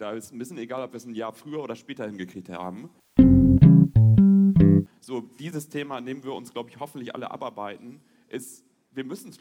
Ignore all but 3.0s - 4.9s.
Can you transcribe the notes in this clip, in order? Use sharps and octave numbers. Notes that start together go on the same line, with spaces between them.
F1 F#2 C4
C#3 E3 G3 C#4
A2
G3
G2 E3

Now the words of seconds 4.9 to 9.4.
So, dieses Thema, dem wir uns, glaube ich, hoffentlich alle abarbeiten, ist, wir müssen es